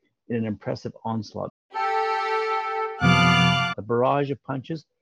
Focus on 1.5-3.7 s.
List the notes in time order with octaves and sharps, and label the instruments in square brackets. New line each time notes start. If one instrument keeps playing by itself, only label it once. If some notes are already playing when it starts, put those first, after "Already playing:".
[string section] G4 [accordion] A4
[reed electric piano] F#2 C3 F3 [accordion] B3 [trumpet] F5 [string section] A5 D6 F#6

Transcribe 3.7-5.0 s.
The barrage of punches